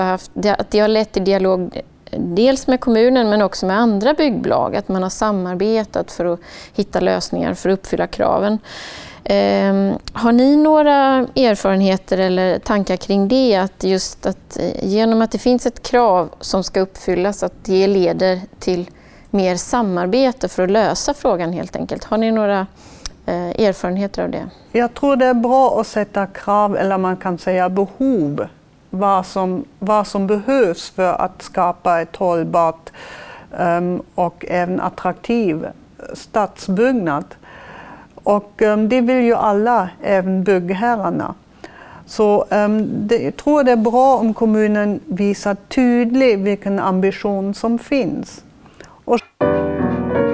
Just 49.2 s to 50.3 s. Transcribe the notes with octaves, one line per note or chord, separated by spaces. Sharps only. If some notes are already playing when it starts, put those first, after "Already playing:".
E2 D3 G3 B4 D5
E2 B2 F#3 A#3
B4
D3 A#3 A#4 C#5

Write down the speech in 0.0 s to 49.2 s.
haft, att det har lett till dialog dels med kommunen men också med andra byggbolag, att man har samarbetat för att hitta lösningar för att uppfylla kraven. Ehm, har ni några erfarenheter eller tankar kring det? Att just att eh, genom att det finns ett krav som ska uppfyllas, att det leder till mer samarbete för att lösa frågan helt enkelt. Har ni några eh, erfarenheter av det? Jag tror det är bra att sätta krav, eller man kan säga behov, vad som, vad som behövs för att skapa ett hållbart um, och även attraktiv stadsbyggnad. Och um, det vill ju alla, även byggherrarna. Så um, det, jag tror det är bra om kommunen visar tydligt vilken ambition som finns. Och